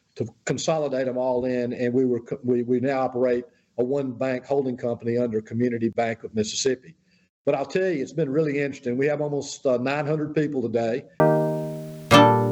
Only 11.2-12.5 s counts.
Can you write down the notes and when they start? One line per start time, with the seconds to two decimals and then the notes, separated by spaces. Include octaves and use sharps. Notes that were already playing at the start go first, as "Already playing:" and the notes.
Already playing: D#3 A#3 D#4 G4
12.11 A#2 G3 D4 A4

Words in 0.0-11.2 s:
to consolidate them all in. And we were we, we now operate a one bank holding company under Community Bank of Mississippi. But I'll tell you, it's been really interesting. We have almost uh, 900 people today.